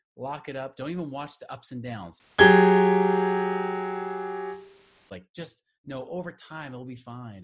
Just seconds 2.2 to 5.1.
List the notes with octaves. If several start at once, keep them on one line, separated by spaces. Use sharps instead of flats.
F#3 G4 G#4 G#6 G7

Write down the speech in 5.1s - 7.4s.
Like just know over time it'll be fine.